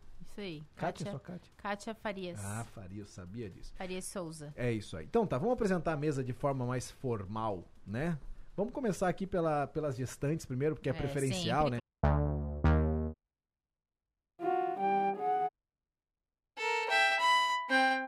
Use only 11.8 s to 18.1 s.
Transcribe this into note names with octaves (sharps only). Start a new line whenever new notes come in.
D2
D#2
F4 F#4
G3 G5
G#4 F#5
A4 A#4
E5 G5
B5
C4 G5